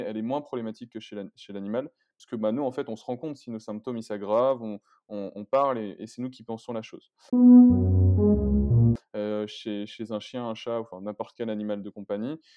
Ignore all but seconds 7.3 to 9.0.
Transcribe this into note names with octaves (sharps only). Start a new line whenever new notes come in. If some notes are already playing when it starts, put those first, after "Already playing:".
B3
F#2
G#3
C#2
A#2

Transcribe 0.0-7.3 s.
elle est moins problématique que chez l'animal, parce que bah, nous, en fait, on se rend compte si nos symptômes s'aggravent, on, parle et, c'est nous qui pensons la chose.